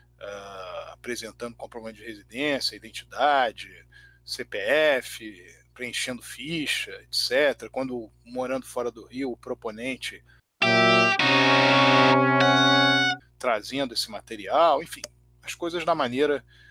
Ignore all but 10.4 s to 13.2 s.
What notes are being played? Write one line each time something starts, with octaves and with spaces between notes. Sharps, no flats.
A#2 F#3 G4 E5
C3 C#4 D#4 F#4
F#5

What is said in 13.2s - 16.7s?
trazendo esse material, enfim, as coisas da maneira